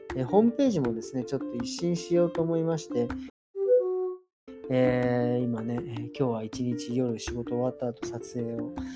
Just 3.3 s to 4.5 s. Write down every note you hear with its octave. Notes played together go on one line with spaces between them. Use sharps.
G4
B4
F#4